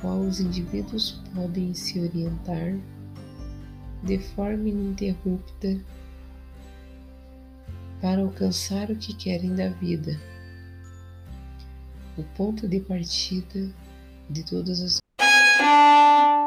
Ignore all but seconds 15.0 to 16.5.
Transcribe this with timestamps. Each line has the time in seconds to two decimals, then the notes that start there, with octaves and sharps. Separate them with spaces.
15.19 G#5
15.62 D4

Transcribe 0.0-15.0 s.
qual os indivíduos podem se orientar de forma ininterrupta para alcançar o que querem da vida. O ponto de partida de todas as